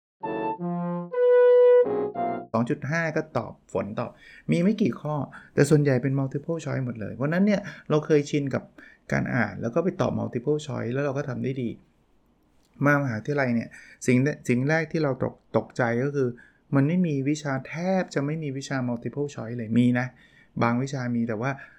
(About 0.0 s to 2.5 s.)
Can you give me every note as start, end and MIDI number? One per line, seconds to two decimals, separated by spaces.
0.23 0.50 39
0.23 0.50 49
0.23 0.50 54
0.23 0.50 64
0.23 0.50 69
0.23 0.50 81
0.60 1.02 53
1.14 1.83 71
1.84 2.06 35
1.84 2.06 46
1.84 2.06 60
1.84 2.06 61
1.84 2.06 66
1.84 2.06 68
2.15 2.39 35
2.15 2.39 48
2.15 2.39 58
2.15 2.39 59
2.15 2.39 65
2.15 2.39 77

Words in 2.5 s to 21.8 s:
12.5 ก็ตอบฝนตอบ มีไม่กี่ข้อ แต่ส่วนใหญ่เป็น multiple choice หมดเลย เพราะนั้นเนี่ย เราเคยชินกับ การอ่านแล้วก็ไปตอบ multiple choice แล้วเราก็ทำได้ดี มามหาวิทยาลัยเนี่ยสิ่งสิ่งแรกที่เราตกตกใจก็คือ มันไม่มีวิชาแทบจะไม่มีวิชา multiple choice เลยมีนะ บางวิชามีแต่ว่า